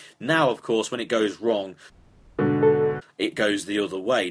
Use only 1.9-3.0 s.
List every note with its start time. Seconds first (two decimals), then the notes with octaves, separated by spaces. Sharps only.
2.39 G#2 B2 D3
2.63 A4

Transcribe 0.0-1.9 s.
Now, of course, when it goes wrong,